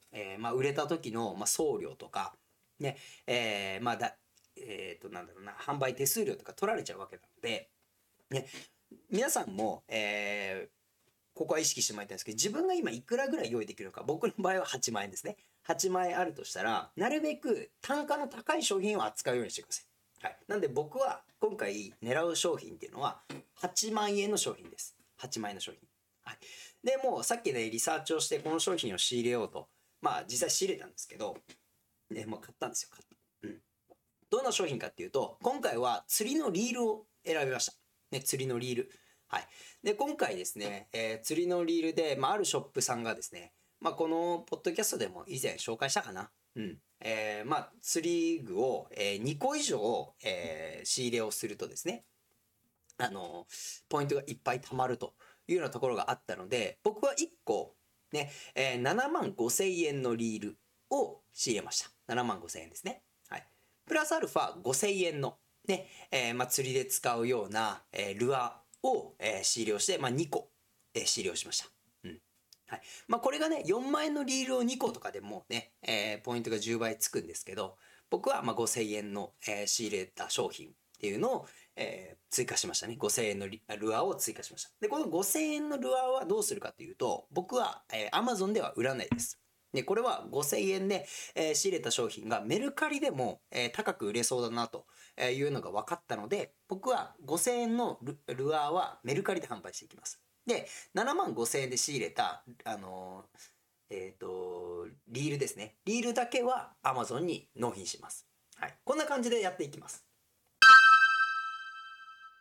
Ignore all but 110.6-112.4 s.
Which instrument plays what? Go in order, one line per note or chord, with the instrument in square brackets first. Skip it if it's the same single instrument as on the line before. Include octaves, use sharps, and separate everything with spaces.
[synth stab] E6 G6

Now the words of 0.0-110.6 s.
えーまあ、売れた時の、まあ、送料とか、ね、えーまあだ、えっ、と、なんだろうな、販売手数料とか取られちゃうわけなので、ね、皆さんも、えー ここは意識してもらいたいんですけど、自分が今いくらぐらい用意できるのか、僕の場合は8万円ですね。8万円あるとしたら、なるべく単価の高い商品を扱うようにしてください。はい。なんで僕は今回狙う商品っていうのは、8万円の商品です。8万円の商品。はい。で、もうさっきね、リサーチをしてこの商品を仕入れようと、まあ実際仕入れたんですけど、ね、もう買ったんですよ、買った。うん。どんな商品かっていうと、今回は釣りのリールを選びました。ね、釣りのリール。はい。で、今回ですね、えー釣りのリールで、まあ、あるショップさんがですね、まあ、このポッドキャストでも以前紹介したかな。うん。えーまあ、釣り具を、えー2個以上、えー仕入れをするとですね、あのポイントがいっぱい貯まると いうようなところがあったので、僕は1個、ね、えー7万5千円のリール を仕入れました。7万5千円ですね。はい。プラスアルファ5千円の、ね、えーまあ、釣りで使うような、えールアーを、えー仕入れをして、まあ、2個、えー仕入れをしました。はい。まあ、これがね、4万円のリールを2個とかでもね、えーポイントが10倍つくんですけど、僕はまあ5000円の、えー仕入れた商品っていうのを、えー追加しましたね。5000円のル アーを追加しました。で、この5000円のルアーはどうするかというと、僕は、えー Amazon では売らないです。で、これは5000円で、えー仕入れた商品がメルカリでも、えー高く売れそうだなと いうのが分かったので、僕は5000円のルルアーはメルカリで販売していきます。で、7万5000円で仕入れた、あの えっ、と、リールですね。リールだけは Amazon に納品します。はい。こんな感じでやっていきます。